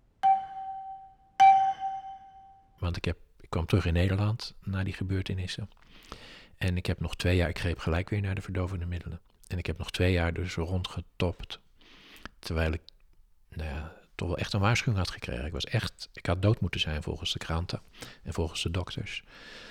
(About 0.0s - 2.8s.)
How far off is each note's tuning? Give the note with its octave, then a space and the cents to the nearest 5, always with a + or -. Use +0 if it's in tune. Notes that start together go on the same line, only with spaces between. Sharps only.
G5 -25
G5 -20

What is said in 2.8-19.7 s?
Want ik, heb, ik kwam terug in Nederland na die gebeurtenissen. En ik heb nog twee jaar, ik greep gelijk weer naar de verdovende middelen. En ik heb nog twee jaar dus rondgetopt. Terwijl ik, nou ja, toch wel echt een waarschuwing had gekregen. Ik was echt, ik had dood moeten zijn volgens de kranten en volgens de dokters.